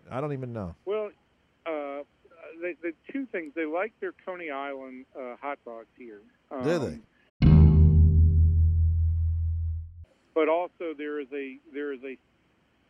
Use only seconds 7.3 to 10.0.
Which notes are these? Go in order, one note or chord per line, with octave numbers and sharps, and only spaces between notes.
E1 D#2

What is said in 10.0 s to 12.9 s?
But also there is a there is a